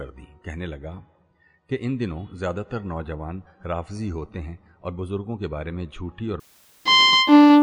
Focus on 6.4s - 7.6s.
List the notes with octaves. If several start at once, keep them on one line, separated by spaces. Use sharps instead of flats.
C6
D4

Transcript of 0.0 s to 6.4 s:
दी। कहने लगा कि इन दिनों ज़्यादातर नौजवान राफजी होते हैं और बुज़ुर्गों के बारे में झूठी और